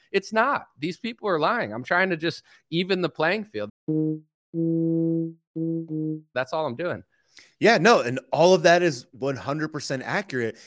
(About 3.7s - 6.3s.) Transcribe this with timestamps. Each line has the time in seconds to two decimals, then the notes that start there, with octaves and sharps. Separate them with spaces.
3.88 D#3
4.54 E3
5.56 E3
5.89 D#3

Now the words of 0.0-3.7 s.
It's not. These people are lying. I'm trying to just even the playing field.